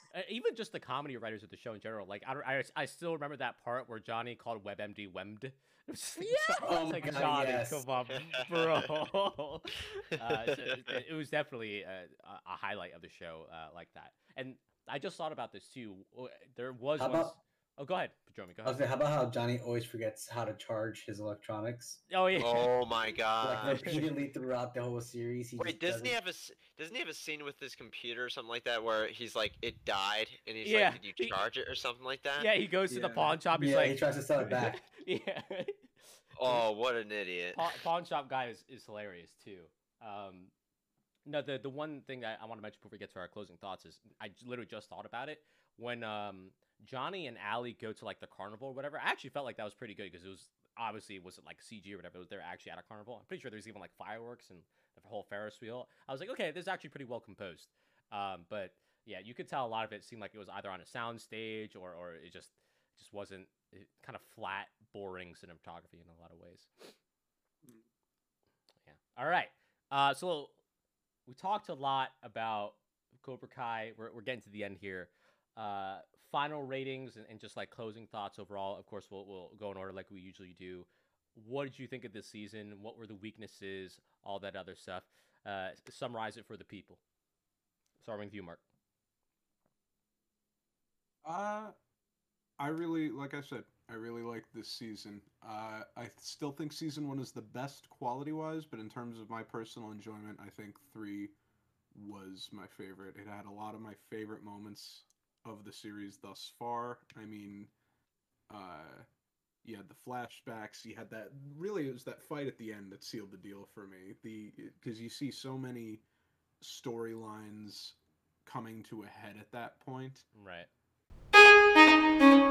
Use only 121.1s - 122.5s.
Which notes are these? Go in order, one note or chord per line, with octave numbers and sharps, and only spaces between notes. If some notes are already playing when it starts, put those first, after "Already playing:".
G#4
D#4
C#4